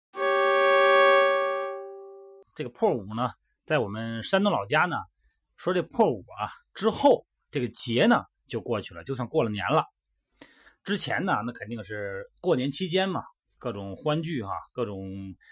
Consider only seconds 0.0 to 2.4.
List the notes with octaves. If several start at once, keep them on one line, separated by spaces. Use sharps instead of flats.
G4 C#5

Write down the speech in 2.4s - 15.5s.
这个破五呢，在我们山东老家呢，说这破五啊之后，这个节呢就过去了，就算过了年了。之前呢，那肯定是过年期间嘛，各种欢聚哈，各种